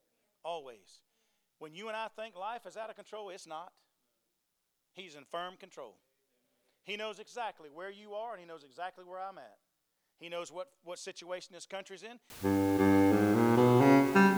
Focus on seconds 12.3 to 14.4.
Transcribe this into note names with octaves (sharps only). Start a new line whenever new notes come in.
G2
G2
G#2
A#2
B2
C#3
G3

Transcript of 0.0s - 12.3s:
Always. When you and I think life is out of control, it's not. He's in firm control. He knows exactly where you are, and He knows exactly where I'm at. He knows what, what situation this country's in.